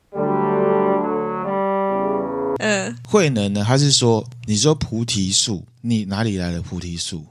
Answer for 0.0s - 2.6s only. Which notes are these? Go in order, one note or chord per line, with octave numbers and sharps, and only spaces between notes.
D2 D3 F#3 G3
F#3
G3
E2 C#3 E3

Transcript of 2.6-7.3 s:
嗯，慧能呢？他是说，你说菩提树，你哪里来的菩提树？